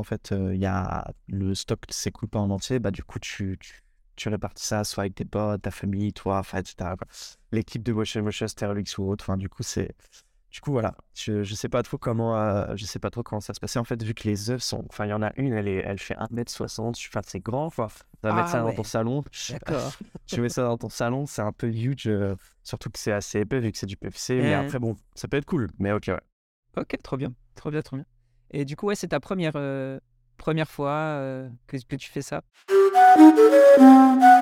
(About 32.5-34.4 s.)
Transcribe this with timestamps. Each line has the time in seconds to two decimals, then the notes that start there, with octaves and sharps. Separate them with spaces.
32.70 G4
32.94 F#5
33.17 D#4
33.37 A4
33.51 C#5
33.79 C4
34.21 F#5